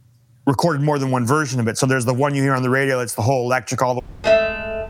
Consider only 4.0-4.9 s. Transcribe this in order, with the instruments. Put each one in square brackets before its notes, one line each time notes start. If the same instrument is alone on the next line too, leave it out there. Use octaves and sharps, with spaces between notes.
[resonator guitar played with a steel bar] G#3 A3 E5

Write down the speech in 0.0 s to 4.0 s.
recorded more than one version of it. So there's the one you hear on the radio, it's the whole electric all the